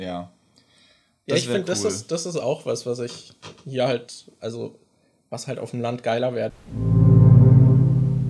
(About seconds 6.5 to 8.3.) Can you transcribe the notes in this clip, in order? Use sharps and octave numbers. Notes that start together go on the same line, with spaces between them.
A1 C3